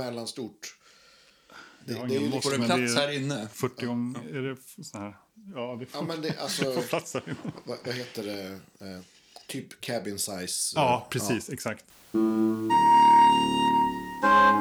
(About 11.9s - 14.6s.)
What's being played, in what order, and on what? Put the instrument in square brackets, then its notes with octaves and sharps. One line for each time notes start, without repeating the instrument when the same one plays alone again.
[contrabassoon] A2
[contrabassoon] D1 [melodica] A#5
[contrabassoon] G#2 [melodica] C#4 C5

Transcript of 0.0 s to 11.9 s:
Mellanstort? Det, det är ju liksom, Får det plats är här inne? 40 gånger, är det så här? Ja, det Ja, får, men det, alltså, får plats här inne. vad, vad heter det? Eh, typ cabin size. Ja, precis. Exakt.